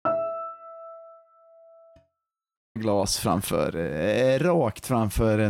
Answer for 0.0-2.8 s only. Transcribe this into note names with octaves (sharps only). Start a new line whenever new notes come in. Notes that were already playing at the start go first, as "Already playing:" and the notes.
E5 E6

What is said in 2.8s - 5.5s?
glas framför, rakt framför